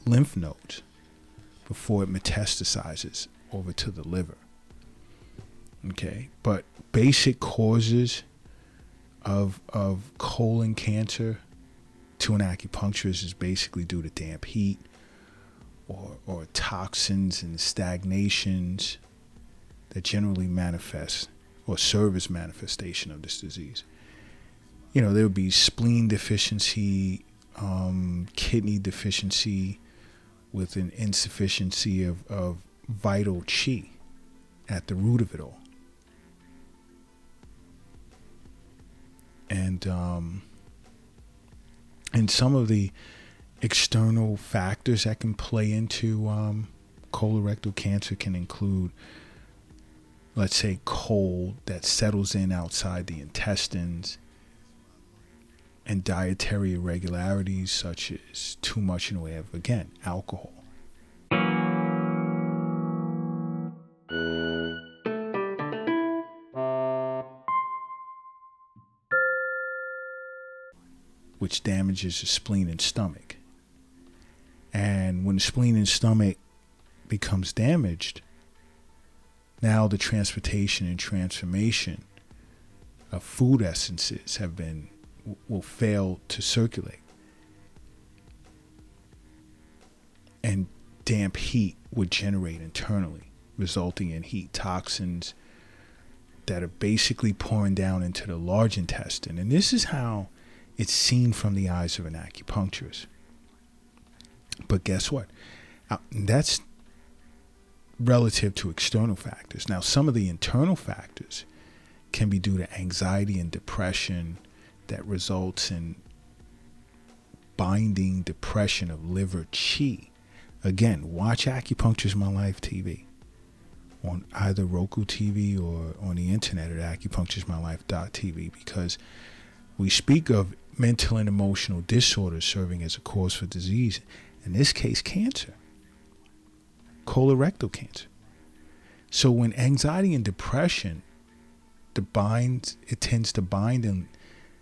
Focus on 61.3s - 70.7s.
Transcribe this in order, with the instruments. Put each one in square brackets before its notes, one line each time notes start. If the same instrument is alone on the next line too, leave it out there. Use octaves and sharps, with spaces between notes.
[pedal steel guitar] E3 F#3 A#3 C#4
[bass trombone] E2 [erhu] F#6
[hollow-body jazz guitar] A3
G3
D3
A3
E4
[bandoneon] C3
[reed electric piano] C6
[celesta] C5 F6 A6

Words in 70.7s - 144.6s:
which damages the spleen and stomach. And when the spleen and stomach becomes damaged, now the transportation and transformation of food essences have been will fail to circulate and damp heat would generate internally, resulting in heat toxins that are basically pouring down into the large intestine. And this is how it's seen from the eyes of an acupuncturist. But guess what? Uh, that's relative to external factors. Now, some of the internal factors can be due to anxiety and depression that results in binding depression of liver chi Again, watch Acupuncture's My Life TV on either Roku TV or on the internet at acupuncturesmylife.tv because we speak of mental and emotional disorders serving as a cause for disease, in this case, cancer, colorectal cancer. So when anxiety and depression the it tends to bind and